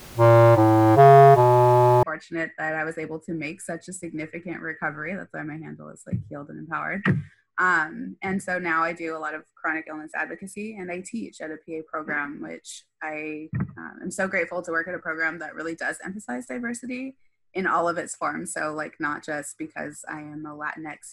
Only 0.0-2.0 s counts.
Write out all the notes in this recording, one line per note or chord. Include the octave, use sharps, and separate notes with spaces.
A#2
A2
C#3
B2